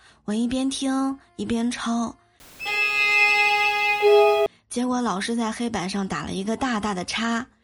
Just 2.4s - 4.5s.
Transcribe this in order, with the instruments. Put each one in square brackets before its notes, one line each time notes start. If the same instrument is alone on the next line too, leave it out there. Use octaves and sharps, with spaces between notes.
[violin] G#4 E7
[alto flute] G#4 [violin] E5 G#5